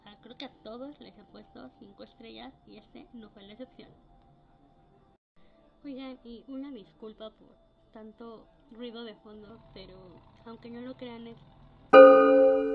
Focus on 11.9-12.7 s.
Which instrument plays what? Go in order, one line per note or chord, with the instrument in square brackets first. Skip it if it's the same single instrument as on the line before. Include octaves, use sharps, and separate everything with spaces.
[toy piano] C#4 A4 C5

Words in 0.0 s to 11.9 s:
creo que a todos les he puesto 5 estrellas y este no fue la excepción. Oigan, y una disculpa por tanto ruido de fondo, pero aunque no lo crean es